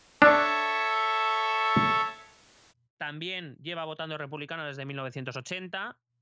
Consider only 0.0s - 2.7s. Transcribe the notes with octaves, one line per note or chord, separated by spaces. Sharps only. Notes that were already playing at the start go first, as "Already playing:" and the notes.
D4 A4 C#5 E5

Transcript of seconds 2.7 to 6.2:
también lleva votando republicano desde 1980